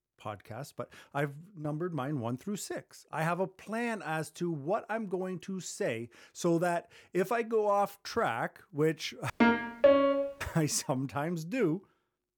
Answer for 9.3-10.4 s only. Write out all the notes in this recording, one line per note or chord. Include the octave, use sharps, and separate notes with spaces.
A#3
C#4